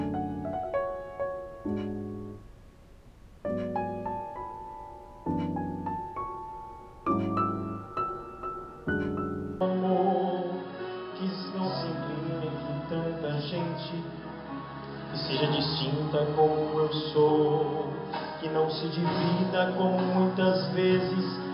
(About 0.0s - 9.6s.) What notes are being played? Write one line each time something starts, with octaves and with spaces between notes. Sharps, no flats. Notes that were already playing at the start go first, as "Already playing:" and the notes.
Already playing: F#2 D3 A3 D4 G#5
F#5
E5
F#5
E5
C#5
C#5
G#2 G#3 D4 F#4
G#2 F#3 B3 F#4 D5
G#5
A5
B5
F#2 E3 B3 D4 A5
G#5
A5
C#6
G#2 F#3 C#4 E4 D6
E6
E6
E6
F#2 D3 G#3 D4 F#4 F#6
E6